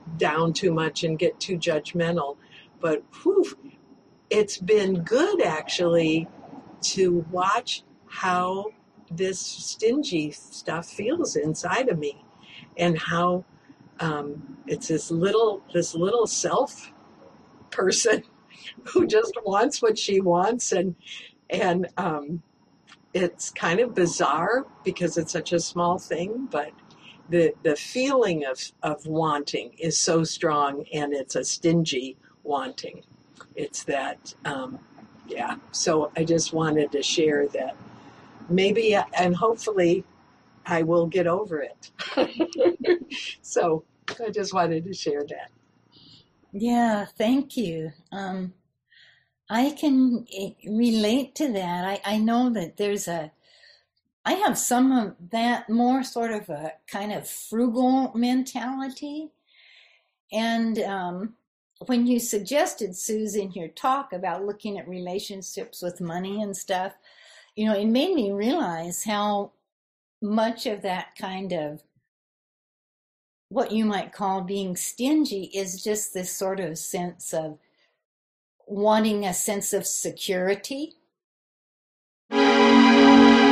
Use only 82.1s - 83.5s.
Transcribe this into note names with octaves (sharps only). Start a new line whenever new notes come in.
A#3 C#4 G#4 G5 B5